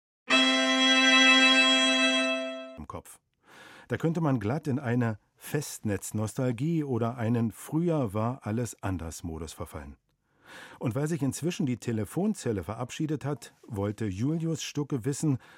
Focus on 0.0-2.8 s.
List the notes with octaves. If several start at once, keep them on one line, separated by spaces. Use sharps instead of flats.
C4 E5